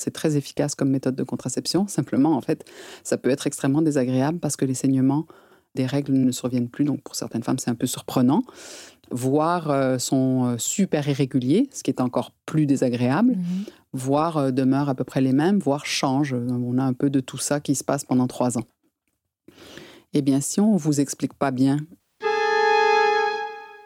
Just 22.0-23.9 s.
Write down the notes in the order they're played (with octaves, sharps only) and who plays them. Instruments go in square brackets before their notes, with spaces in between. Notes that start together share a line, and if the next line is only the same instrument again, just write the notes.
[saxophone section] G#4 A4 [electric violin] G#5